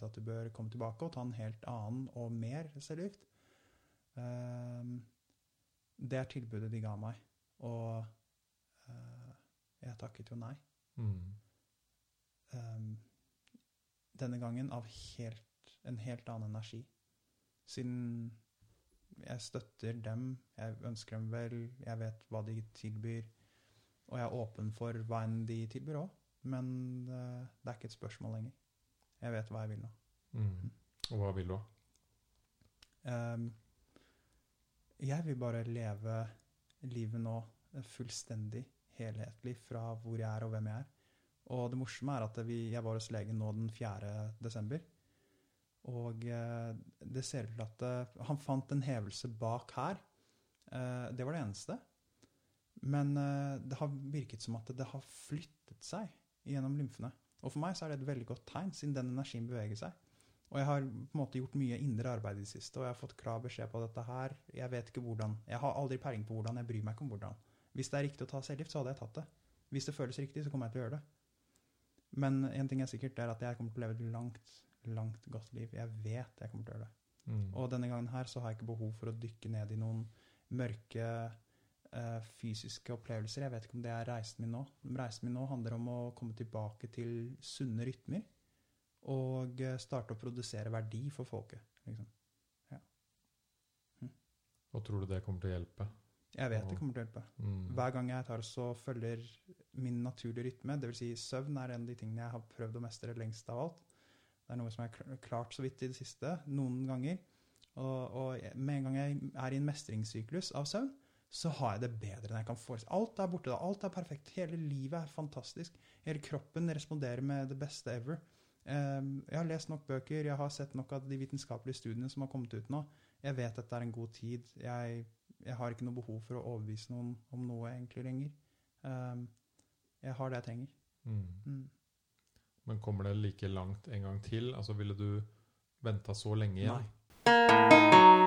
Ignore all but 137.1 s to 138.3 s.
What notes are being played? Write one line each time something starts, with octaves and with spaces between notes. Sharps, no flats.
A#3
A2
D#4
F#3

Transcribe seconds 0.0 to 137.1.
at du bør komme tilbake og ta en helt annen og mer cellegift. Ehm, det er tilbudet de ga meg, og uh, jeg takket jo nei. Mm. Ehm, denne gangen av helt, en helt annen energi. Siden jeg støtter dem. Jeg ønsker dem vel. Jeg vet hva de tilbyr. Og jeg er åpen for hva enn de tilbyr òg. Men eh, det er ikke et spørsmål lenger. Jeg vet hva jeg vil nå. Mm. Og hva vil du? Um, jeg vil bare leve livet nå fullstendig, helhetlig, fra hvor jeg er og hvem jeg er. Og det morsomme er at vi, jeg var hos legen nå den 4. desember. Og eh, det ser ut til at eh, han fant en hevelse bak her. Eh, det var det eneste. Men det har virket som at det har flyttet seg gjennom lymfene. Og for meg så er det et veldig godt tegn, siden den energien beveger seg. Og jeg har på en måte gjort mye indre arbeid i det siste, og jeg har fått klar beskjed på dette her. Jeg vet ikke hvordan. Jeg har aldri peiling på hvordan, jeg bryr meg ikke om hvordan. Hvis det er riktig å ta cellegift, så hadde jeg tatt det. Hvis det føles riktig, så kommer jeg til å gjøre det. Men en ting er sikkert, det er at jeg kommer til å leve et langt, langt godt liv. Jeg vet jeg kommer til å gjøre det. Mm. Og denne gangen her så har jeg ikke behov for å dykke ned i noen mørke eh, fysiske opplevelser. Jeg vet ikke om det er reisen min nå. Reisen min nå handler om å komme tilbake til sunne rytmer. Og eh, starte å produsere verdi for folket. Liksom. Og tror du det kommer til å hjelpe? Jeg vet det kommer til å hjelpe. Mm. Hver gang jeg tar så følger min naturlige rytme, dvs. Si søvn er en av de tingene jeg har prøvd å mestre lengst av alt. Det er noe som jeg har klart så vidt i det siste, noen ganger. Og, og med en gang jeg er i en mestringssyklus av søvn, så har jeg det bedre enn jeg kan forestille Alt er borte da. Alt er perfekt. Hele livet er fantastisk. Hele kroppen responderer med det beste ever. Um, jeg har lest nok bøker, jeg har sett nok av de vitenskapelige studiene som har kommet ut nå. Jeg vet at det er en god tid. Jeg, jeg har ikke noe behov for å overbevise noen om noe egentlig lenger. Um, jeg har det jeg trenger. Mm. Mm. Men kommer det like langt en gang til? Altså Ville du venta så lenge igjen?